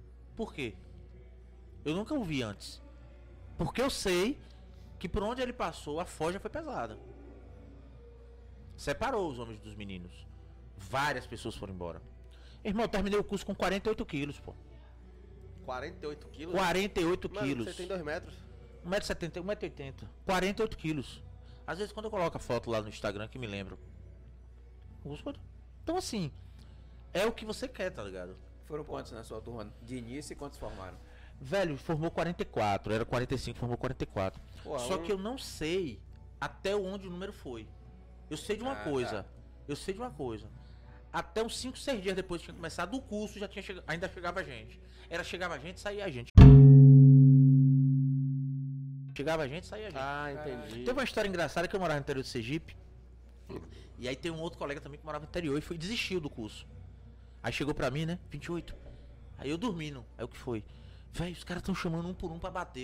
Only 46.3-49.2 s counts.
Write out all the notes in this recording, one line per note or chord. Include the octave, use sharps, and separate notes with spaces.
C#3 C4